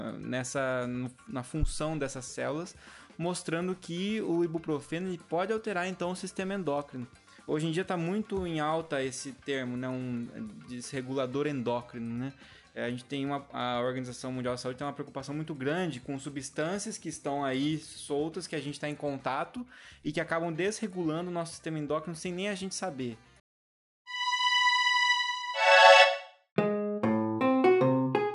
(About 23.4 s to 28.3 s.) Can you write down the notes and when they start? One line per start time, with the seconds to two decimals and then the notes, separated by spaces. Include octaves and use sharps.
24.05 B5
25.52 C#5 E5 F#5 A5 E6 G#6
26.58 G#3
27.03 A2
27.41 C4
27.64 F#4
27.81 C3
28.15 G#4